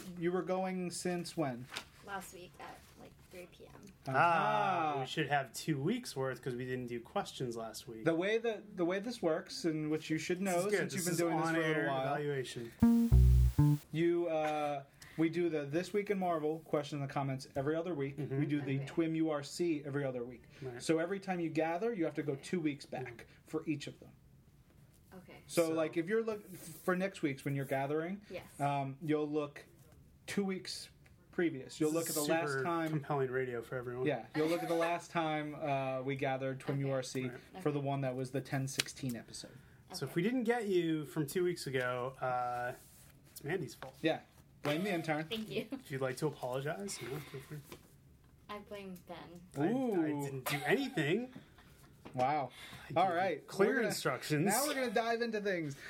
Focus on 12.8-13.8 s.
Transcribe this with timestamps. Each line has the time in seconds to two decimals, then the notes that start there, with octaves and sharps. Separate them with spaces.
12.83 A#3
13.12 B1
13.59 D3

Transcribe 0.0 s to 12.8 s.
you were going since when? Last week at like 3 p.m. Ah, we should have two weeks worth because we didn't do questions last week. The way that the way this works, and which you should This know is good. since you've This been is doing this for a on-air little while, evaluation.